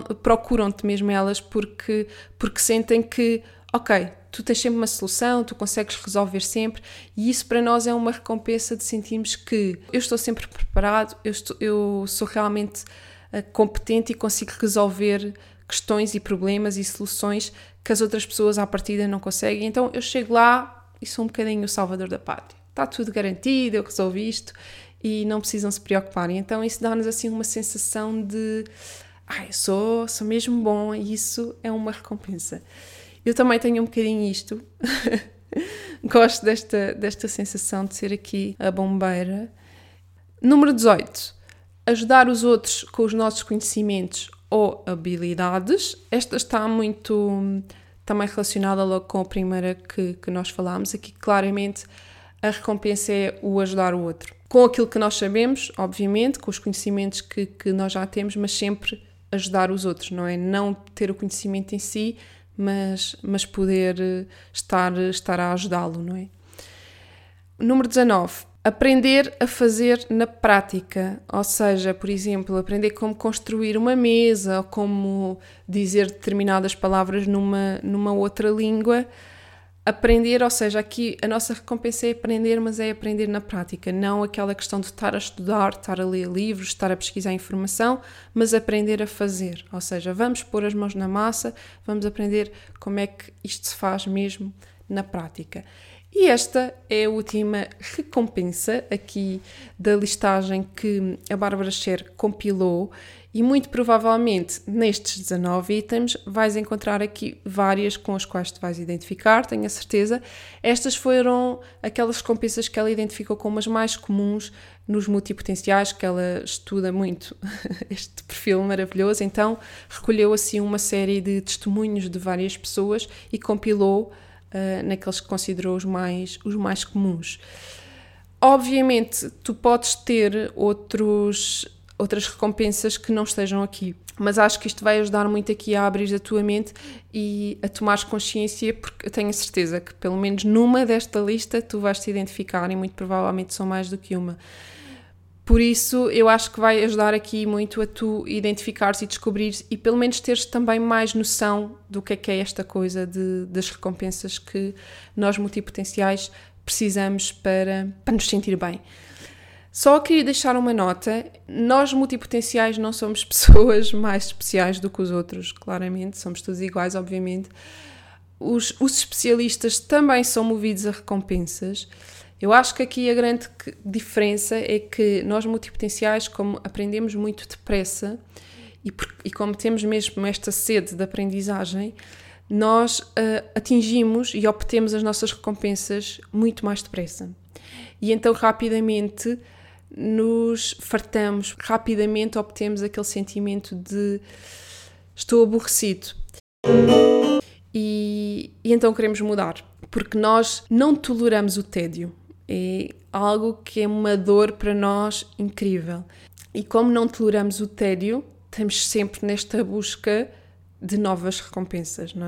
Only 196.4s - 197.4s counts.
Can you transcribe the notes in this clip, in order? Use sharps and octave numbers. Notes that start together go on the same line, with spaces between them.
C#2 G2 A#2
B3 D4 E4 A4 D#5
C4 D4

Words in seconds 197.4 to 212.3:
e, e então queremos mudar, porque nós não toleramos o tédio. É algo que é uma dor para nós incrível. E como não toleramos o tédio, estamos sempre nesta busca de novas recompensas, não